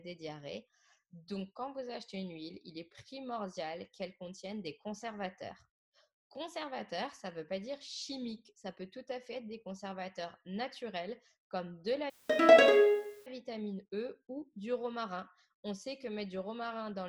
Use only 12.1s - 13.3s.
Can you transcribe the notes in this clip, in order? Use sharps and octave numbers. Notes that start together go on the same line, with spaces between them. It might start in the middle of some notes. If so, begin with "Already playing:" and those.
D#5
E4
E5
C#5
G#4